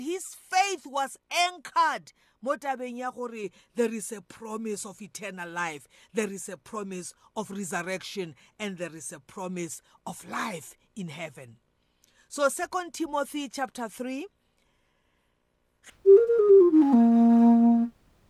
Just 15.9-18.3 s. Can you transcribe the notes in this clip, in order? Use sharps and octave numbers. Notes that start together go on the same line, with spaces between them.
G4
A#4
A#4
G#4
G4
F4
D#4
C#4
A#3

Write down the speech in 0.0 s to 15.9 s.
his faith was anchored mo tabeng ya gore there is a promise of eternal life. There is a promise of resurrection and there is a promise of life in heaven. So second timothy chapter 3 ge